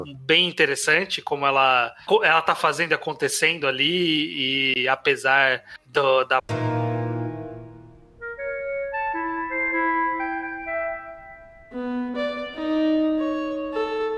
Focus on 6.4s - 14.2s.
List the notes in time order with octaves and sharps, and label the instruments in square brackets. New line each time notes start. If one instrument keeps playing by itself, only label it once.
[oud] A#2 D#3 E3
[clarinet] A#4
C#5
A5
E4
C5
E4
G5
G5
E5
[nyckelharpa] B3
D5
D#4
C#5
A4